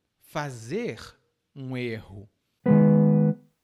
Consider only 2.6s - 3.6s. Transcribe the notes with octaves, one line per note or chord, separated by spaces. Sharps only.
D#3 G#3 B3 B4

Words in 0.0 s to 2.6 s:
fazer um erro,